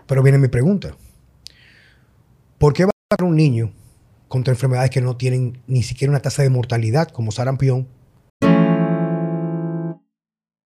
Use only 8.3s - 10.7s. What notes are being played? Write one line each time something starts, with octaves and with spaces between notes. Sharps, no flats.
E3 F3 A3 C#4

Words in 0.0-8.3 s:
Pero viene mi pregunta. ¿Por qué va a dar un niño contra enfermedades que no tienen ni siquiera una tasa de mortalidad como sarampión,